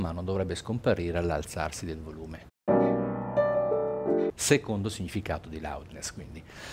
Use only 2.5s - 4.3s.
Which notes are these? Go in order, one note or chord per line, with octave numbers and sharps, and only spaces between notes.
B1 B2 G3 A#3 C#4 D5
D5
D5
A4
F3 A3 D4 G4